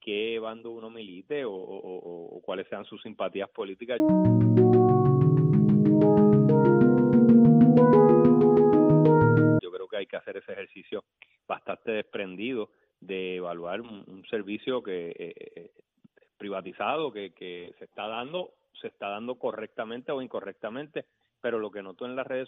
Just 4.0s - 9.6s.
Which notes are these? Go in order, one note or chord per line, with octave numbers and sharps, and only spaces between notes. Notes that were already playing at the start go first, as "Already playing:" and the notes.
Already playing: D#4
F#3
A#2
A#2
F#4
F#4
C#3
C#3
D#3
D#3
G#3
G#3
D#4
G#4
G#3
C#3
A#4
F4
B3
B3
A#3
A#3
D#3
B3
B4
G#4
F4
B3
G#4
G#4
D#4
D#3
A#4
A#2
D#4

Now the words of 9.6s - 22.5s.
yo creo que hay que hacer ese ejercicio bastante desprendido de evaluar un, servicio que eh, eh, privatizado que, que se está dando, se está dando correctamente o incorrectamente, pero lo que noto en las redes